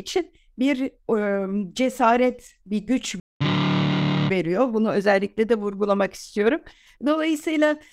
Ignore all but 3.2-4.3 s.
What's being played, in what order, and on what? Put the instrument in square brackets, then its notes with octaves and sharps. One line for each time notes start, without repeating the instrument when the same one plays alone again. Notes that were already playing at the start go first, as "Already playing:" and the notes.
[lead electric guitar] D3 F#3